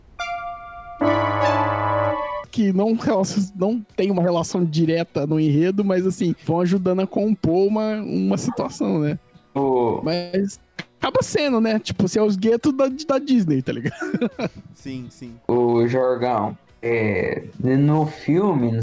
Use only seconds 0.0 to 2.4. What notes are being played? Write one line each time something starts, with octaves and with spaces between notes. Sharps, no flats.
F5 D6
G#2 D4 E4 D5 B5 C#6
C#5 G#5 A5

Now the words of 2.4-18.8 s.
que não, não tem uma relação direta no enredo, mas assim, vão ajudando a compor uma, uma situação, né? O- Mas acaba sendo, né? Tipo, se é os guetos da, da Disney, tá ligado? Sim, sim. O Jorgão, é, no filme, não